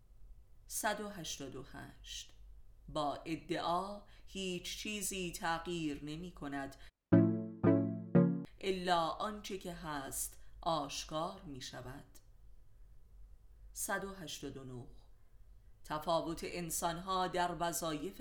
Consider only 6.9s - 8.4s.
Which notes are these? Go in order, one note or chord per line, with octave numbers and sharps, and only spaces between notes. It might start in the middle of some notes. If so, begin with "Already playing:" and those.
A2 F3 A3 C#4 E4
A2 F3 A3 C#4 E4
C#3 F3 A#3 C#4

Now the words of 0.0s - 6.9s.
188 با ادعا هیچ چیزی تغییر نمی کند